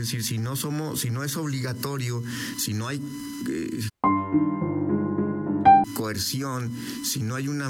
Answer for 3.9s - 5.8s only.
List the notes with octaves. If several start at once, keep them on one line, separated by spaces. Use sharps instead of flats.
G2 C6
D#3
G1
G#3
G#3
G2
G5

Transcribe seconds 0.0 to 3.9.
es decir, si no somos, si no es obligatorio, si no hay eh,